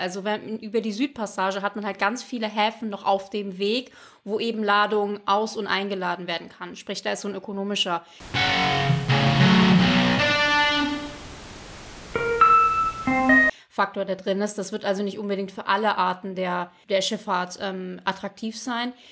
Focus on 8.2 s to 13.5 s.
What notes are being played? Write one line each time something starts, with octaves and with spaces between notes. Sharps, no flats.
C#3 F#5
A2 C#3
F#3 A3
B1
D4 D5
A#4
E6
C4
D#5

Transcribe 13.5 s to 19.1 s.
Faktor, der drin ist. Das wird also nicht unbedingt für alle Arten der, der Schifffahrt ähm, attraktiv sein.